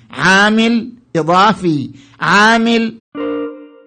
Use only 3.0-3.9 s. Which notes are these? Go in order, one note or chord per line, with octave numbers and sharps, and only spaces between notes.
D4 A#4 C5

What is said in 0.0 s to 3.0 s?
عامل إضافي عامل